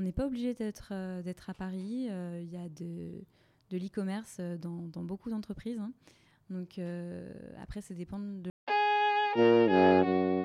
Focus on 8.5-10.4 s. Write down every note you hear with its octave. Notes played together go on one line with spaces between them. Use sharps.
G#4
A#2 A#4
F#2 G#4
F#2 F#4